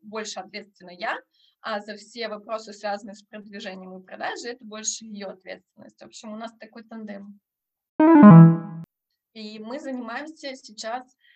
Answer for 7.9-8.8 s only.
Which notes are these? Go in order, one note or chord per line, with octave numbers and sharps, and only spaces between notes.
D#4
E4
D4
G#3
E3